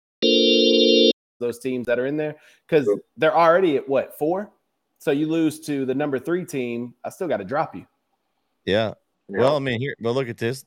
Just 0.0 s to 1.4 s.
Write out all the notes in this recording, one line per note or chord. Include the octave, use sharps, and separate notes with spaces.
A#3 D4 F4 A4 A#4 C5